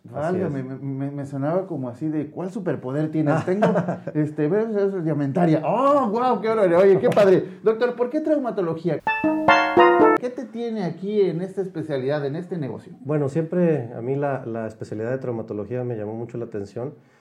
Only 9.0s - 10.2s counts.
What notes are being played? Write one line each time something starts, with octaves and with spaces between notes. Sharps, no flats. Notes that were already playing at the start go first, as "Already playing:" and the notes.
A5
D#4
C#5 F5 F#5 A5 A#5 C6
F4 B4 A#5 D#6
D#4 A4